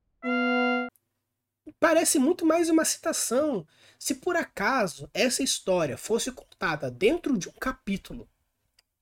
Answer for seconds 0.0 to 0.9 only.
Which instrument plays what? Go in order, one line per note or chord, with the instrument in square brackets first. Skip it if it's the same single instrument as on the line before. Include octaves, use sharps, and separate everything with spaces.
[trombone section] B3 [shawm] F5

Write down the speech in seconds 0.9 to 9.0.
parece muito mais uma citação. Se por acaso essa história fosse contada dentro de um capítulo